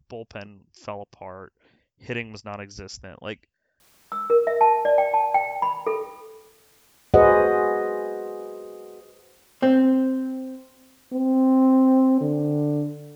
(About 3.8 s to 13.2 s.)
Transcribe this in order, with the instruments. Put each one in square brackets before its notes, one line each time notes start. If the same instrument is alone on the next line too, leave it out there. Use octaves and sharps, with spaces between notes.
[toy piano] E6
A#4
E5
A5
D5
G5
A5
G5
B5
A4
[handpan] F#4 G#4 B4 C5 D#5 F#5
[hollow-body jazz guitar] C4
[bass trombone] C4
D3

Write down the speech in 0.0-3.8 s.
Bullpen fell apart. Hitting was non-existent. Like